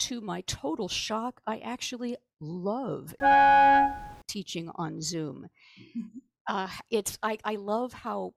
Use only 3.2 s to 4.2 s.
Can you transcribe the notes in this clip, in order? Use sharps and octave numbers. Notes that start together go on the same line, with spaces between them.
C#4 F#5 G#5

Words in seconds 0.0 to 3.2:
to my total shock, I actually love